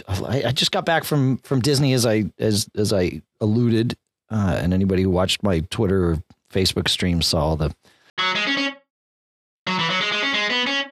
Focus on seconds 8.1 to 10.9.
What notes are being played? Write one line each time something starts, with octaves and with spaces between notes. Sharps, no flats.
F#3
G#3
C#4
C#4
F#3
E3
F#3
G#3
G#3
C#4
G#3
B3
C#4